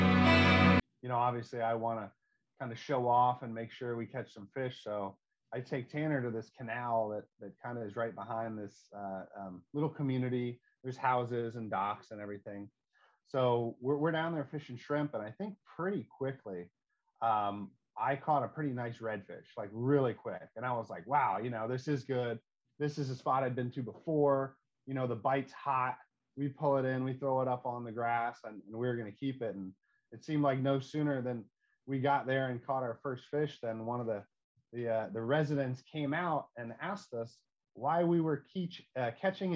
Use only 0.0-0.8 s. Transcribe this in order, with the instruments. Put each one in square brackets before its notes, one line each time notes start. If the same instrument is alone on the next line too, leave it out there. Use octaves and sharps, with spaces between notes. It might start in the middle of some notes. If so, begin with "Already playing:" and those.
Already playing: [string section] F#2 D3 F#3 B3
E4